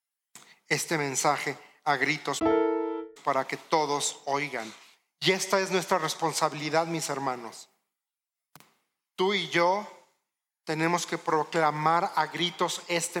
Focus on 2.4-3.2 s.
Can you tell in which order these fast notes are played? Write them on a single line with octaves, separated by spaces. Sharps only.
E4 A4 A#4